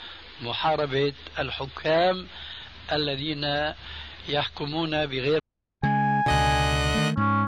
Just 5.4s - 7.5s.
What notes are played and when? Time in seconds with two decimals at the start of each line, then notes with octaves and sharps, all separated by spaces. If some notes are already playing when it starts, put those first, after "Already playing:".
5.83 C#3 G#3 G#5
6.26 C#2 B2 D3 D#5 F#6
6.94 D#3 A3
7.17 G#2 C#4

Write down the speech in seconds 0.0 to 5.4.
محاربة الحكام الذين يحكمون بغير